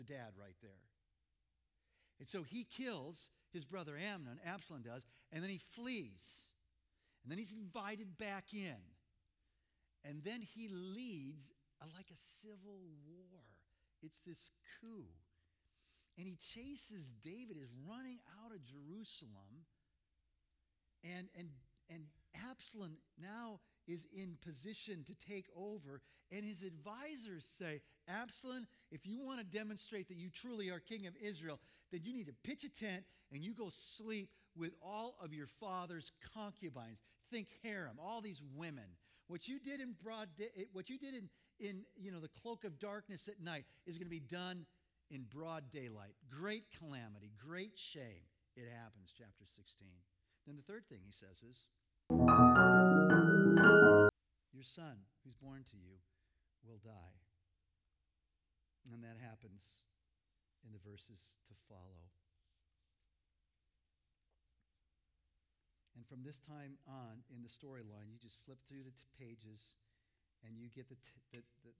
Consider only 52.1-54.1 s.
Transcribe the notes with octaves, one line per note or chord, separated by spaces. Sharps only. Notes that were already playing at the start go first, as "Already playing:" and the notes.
Already playing: E2
B2
D#6
B2
F#3 F6
F#3
D#3
E3 F#6
G3
E3
F#6
G#3 F6
G#2